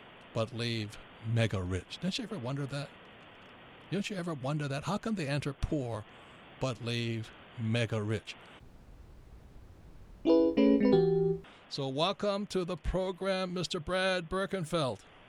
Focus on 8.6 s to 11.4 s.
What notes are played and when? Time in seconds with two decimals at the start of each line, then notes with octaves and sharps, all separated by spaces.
10.25 C#4 E4 G#4 B4
10.57 A3 C#4 G#4 B4
10.80 G#3 C4 B4
10.92 E3 F#4 G4